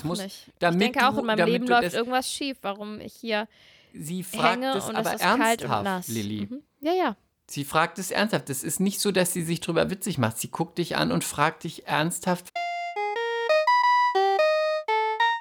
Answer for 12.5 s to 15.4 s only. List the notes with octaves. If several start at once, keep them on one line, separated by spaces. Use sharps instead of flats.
F5
G#4
A#4
D#5
B5
B5
G4
D#5
A4
A#5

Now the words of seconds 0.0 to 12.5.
muss, nicht. Damit ich denke auch, du, in meinem Leben läuft irgendwas schief, warum ich hier Sie fragt hänge es und aber es ist kalt ernsthaft, und nass. Lilly. Mhm. Ja, ja. Sie fragt es ernsthaft. Es ist nicht so, dass sie sich drüber witzig macht. Sie guckt dich an und fragt dich ernsthaft,